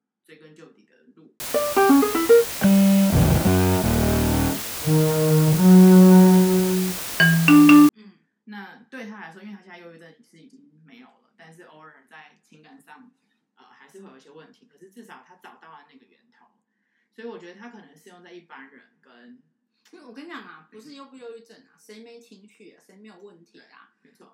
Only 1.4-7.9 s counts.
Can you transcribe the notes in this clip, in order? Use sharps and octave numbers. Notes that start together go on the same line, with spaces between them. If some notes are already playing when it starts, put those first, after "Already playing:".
D5
G4
C#4
G#4
E4
A#4
G3
E1 A#1 E2 D3
F#2 F#3
D#1
D#3
F#3
E3
D4
D4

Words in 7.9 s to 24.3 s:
嗯，那对她来说，因为她现在忧郁症是已经没有了，但是偶尔在情感上，呃，还是会有一些问题。可是至少他找到了那个源头。所以我觉得他可能适用在一般人跟因为我跟你讲啊，不是忧不忧郁症啊，谁没情绪啊，谁没有问题啊？没错。